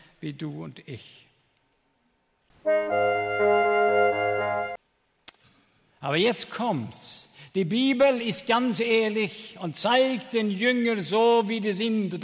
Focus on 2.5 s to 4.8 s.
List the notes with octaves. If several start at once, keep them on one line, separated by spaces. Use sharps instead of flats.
G#3 D#4
G#2 F5
G#2
G#3
G#3
G#2
G#2
G#3